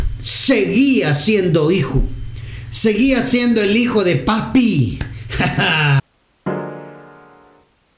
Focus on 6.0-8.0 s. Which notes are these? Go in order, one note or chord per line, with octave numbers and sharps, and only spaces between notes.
D3 F3 F#3 G#3 A#3 D4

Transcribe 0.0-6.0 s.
Seguía siendo hijo. Seguía siendo el hijo de papi.